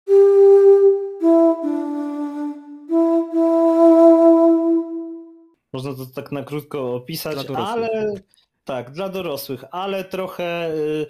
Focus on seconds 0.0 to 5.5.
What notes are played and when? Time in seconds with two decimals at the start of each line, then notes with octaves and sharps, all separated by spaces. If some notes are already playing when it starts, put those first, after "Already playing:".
0.08 G4
1.21 E4
1.63 D4
2.89 E4
3.32 E4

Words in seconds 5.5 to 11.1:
Można to tak na krótko opisać, ale tak, dla dorosłych, ale trochę